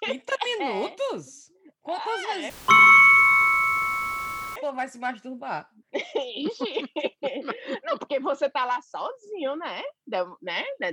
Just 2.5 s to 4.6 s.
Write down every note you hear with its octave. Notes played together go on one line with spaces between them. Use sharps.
C6 C#6 E6 C#7